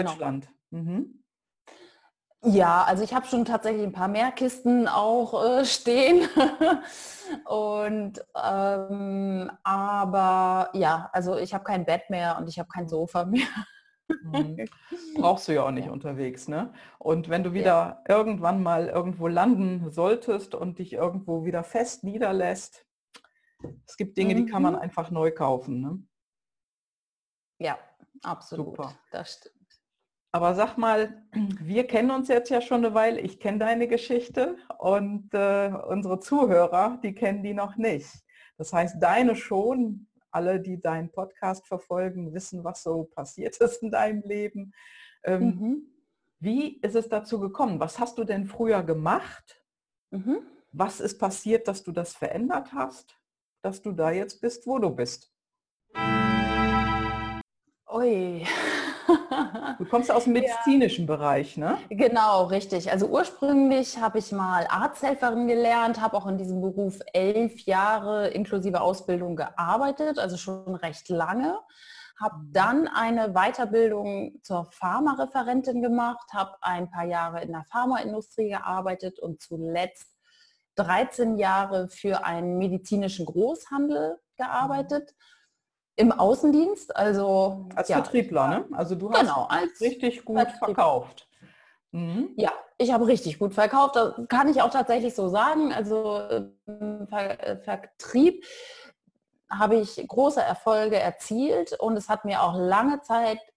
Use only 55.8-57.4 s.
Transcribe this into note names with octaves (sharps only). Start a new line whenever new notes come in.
C2 A2 A3 E4 G5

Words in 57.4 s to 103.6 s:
Ui. Du kommst aus dem medizinischen ja. Bereich, ne? Genau, richtig. Also ursprünglich habe ich mal Arzthelferin gelernt, habe auch in diesem Beruf elf Jahre inklusive Ausbildung gearbeitet, also schon recht lange. Habe mhm. dann eine Weiterbildung zur Pharmareferentin gemacht, habe ein paar Jahre in der Pharmaindustrie gearbeitet und zuletzt 13 Jahre für einen medizinischen Großhandel gearbeitet. Im Außendienst, also als ja, Vertriebler, ne? Also du hast genau, richtig gut Vertrieb. verkauft. Mhm. Ja, ich habe richtig gut verkauft. Das kann ich auch tatsächlich so sagen. Also Ver Vertrieb habe ich große Erfolge erzielt und es hat mir auch lange Zeit